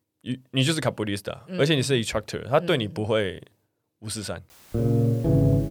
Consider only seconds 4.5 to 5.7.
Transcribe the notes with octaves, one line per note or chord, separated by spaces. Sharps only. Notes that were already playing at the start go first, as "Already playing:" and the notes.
A#2 C#3
G#1 C#3 E3